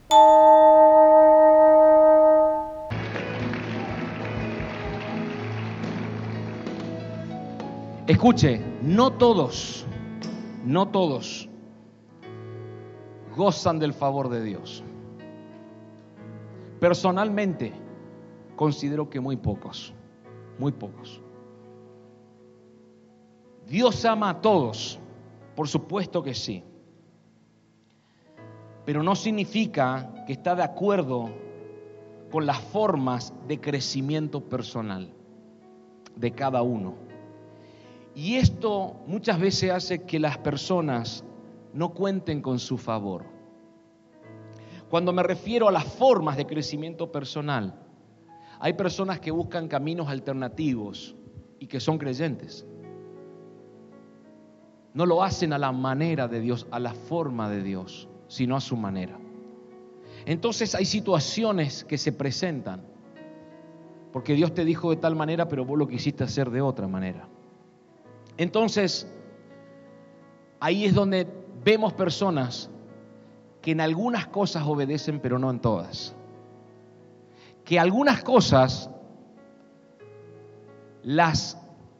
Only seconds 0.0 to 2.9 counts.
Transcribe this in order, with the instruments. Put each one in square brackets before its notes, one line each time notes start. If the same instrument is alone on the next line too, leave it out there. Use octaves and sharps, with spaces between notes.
[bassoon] D#4 [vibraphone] A5